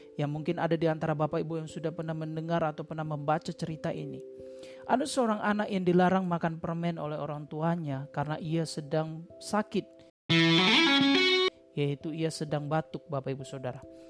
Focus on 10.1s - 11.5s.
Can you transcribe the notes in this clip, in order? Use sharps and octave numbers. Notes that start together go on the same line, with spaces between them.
E3
F#3
A3
E4
C#4
C#4
F#4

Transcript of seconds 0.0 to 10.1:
yang mungkin ada di antara Bapak Ibu yang sudah pernah mendengar atau pernah membaca cerita ini. Ada seorang anak yang dilarang makan permen oleh orang tuanya karena ia sedang sakit,